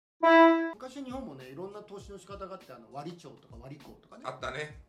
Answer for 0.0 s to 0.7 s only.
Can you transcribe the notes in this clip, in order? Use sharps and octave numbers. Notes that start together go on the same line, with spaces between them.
E4